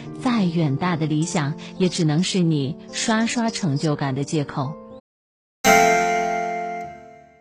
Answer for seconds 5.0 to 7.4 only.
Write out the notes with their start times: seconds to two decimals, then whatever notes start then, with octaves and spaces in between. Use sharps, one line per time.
5.65 F3 A3 C4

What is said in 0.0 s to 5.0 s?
再远大的理想也只能是你刷刷成就感的借口。